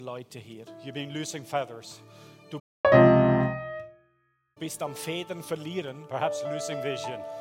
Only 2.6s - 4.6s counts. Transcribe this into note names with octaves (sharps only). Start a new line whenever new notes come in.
C#5
C#2 C3 F3 D#5